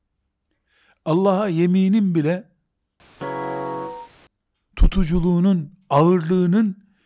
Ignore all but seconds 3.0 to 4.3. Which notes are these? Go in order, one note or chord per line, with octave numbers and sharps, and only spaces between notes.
C#3 F#3 B3 C#4 E4 A#5